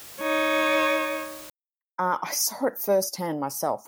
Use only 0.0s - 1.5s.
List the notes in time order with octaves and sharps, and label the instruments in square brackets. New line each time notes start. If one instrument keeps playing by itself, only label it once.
[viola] D#4 C#5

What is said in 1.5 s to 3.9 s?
Uh, I saw it firsthand myself